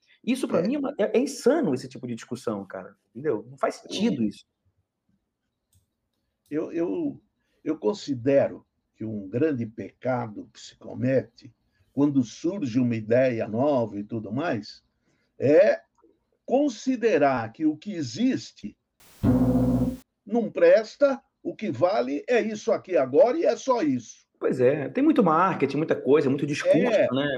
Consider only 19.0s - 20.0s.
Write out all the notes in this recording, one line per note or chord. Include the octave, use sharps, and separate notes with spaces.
A#1 B2 D#3 C4